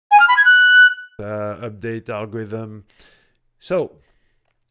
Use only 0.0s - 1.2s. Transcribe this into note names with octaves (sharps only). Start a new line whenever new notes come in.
G#5
F6
B5
G#6
F#6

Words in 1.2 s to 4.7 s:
uh, update algorithm. So,